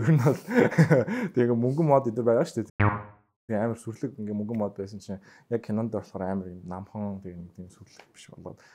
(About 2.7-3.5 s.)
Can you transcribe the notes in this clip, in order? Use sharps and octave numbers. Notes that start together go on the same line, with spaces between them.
G#2